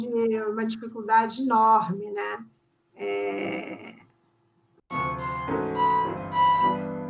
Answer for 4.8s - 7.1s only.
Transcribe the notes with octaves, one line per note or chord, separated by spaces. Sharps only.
D2 C3 F3 C#6
C6
G#2 E3 A3 C#4 F#4
B5
G1 G2 E3 G3 C4
B5
G2 E3 G3 B3 D4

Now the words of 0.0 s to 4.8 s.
de uma dificuldade enorme, né? É,